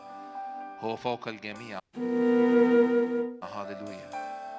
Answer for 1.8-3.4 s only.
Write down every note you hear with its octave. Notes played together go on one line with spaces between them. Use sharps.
B3 A#4